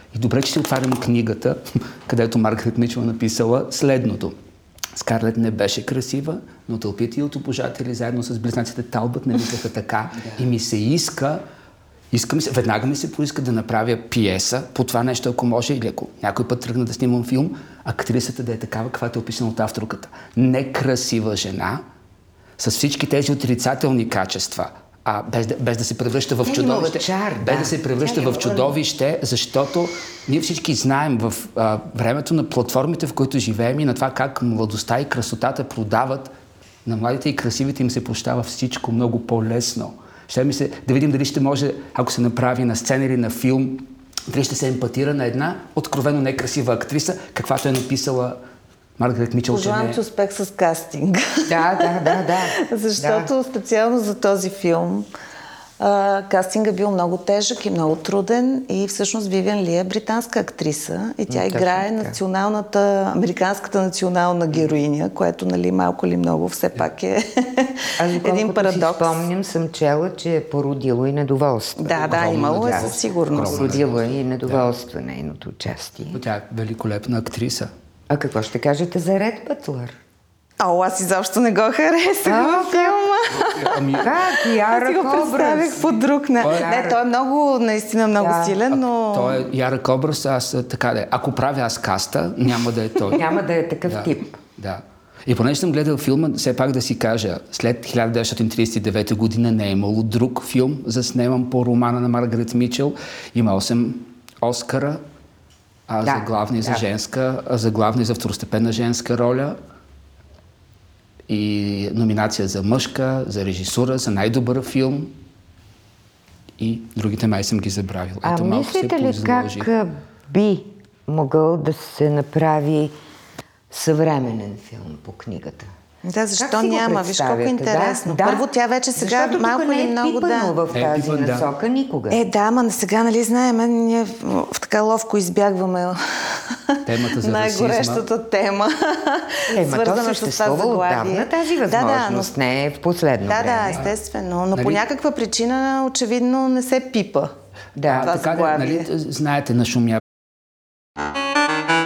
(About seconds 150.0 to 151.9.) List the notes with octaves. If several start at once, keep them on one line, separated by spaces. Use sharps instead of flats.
D2
C#4
D4
D#3
E3